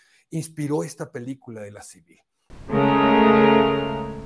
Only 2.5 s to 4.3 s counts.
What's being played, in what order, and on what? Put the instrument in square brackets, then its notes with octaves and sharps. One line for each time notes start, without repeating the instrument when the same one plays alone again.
[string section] C#3 G#3 A3 A#4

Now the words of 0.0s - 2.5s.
inspiró esta película de la civil.